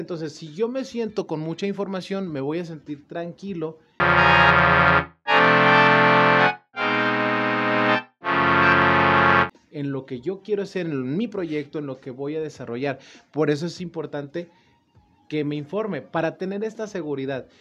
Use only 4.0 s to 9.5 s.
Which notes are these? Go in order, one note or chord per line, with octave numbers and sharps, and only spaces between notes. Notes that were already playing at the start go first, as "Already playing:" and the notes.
Already playing: E2 C#3 F3
G#5 A#5
C3 F3 A3 D4 G#5 A#5
G5 A5
F#5 G#5
B2 G#3 C4 D#4 F5 G5
G5 A5
F#2 C#3 F3 A3
G5 A5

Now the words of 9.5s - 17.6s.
en lo que yo quiero hacer, en mi proyecto, en lo que voy a desarrollar. Por eso es importante que me informe para tener esta seguridad.